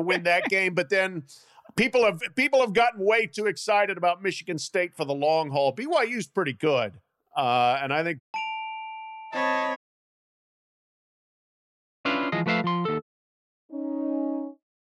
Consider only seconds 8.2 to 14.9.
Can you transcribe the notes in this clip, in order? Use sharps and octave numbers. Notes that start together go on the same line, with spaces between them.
A5 D7 F7
C4 C#5 D#5 A5 B5
C#4 D4 E4 F4 B4 F5
E3 F3 G#3 G#4 D#5
F3 A3 B4 E5 F5
F3 C6
D#2 A4
C#4 D#4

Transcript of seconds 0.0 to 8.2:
to win that game, but then people have people have gotten way too excited about Michigan State for the long haul. BYU's pretty good, uh, and I think